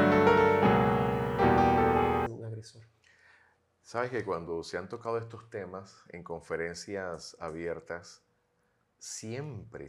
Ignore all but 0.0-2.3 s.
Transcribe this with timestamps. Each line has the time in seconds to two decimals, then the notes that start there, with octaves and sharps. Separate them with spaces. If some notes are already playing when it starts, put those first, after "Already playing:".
Already playing: G2 D3 F#3 A3 F#4
0.12 A4
0.27 A#4
0.37 A4
0.62 C#2 B2 F#3 A#3 G#4
1.39 E2 B2 G3 A#3 G4
1.57 G4
1.77 A4
1.96 G#4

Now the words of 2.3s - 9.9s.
de un agresor. Sabes que cuando se han tocado estos temas en conferencias abiertas, siempre,